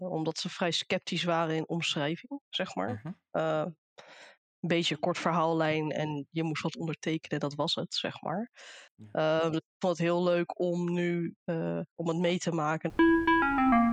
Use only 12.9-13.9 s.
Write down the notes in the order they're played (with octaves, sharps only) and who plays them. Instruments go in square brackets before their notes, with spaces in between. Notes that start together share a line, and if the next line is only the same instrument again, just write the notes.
[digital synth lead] E4
E4
C#4
C4
A#3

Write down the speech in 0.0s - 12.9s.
Omdat ze vrij sceptisch waren in omschrijving, zeg maar. Mhm. Eh, een beetje kort verhaallijn en je moest wat ondertekenen, dat was het, zeg maar. Ja. Uh, dus ik vond het heel leuk om nu uh, om het mee te maken